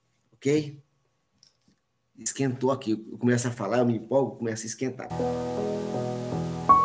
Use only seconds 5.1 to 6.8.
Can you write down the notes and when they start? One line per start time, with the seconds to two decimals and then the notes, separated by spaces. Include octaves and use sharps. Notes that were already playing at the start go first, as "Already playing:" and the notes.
Already playing: E2 B2
5.19 B3
5.57 G#3
5.94 B2
6.32 E2
6.69 C#6